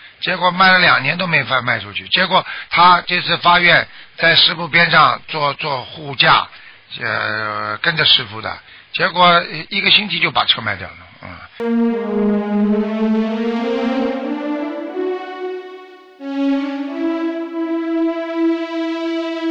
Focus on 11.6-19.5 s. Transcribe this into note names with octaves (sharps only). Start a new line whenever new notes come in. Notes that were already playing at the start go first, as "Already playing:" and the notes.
Already playing: A#3
G#3
A3
A#3
C4
C#4
D4
E4
F#4
C#4
D4
E4
E4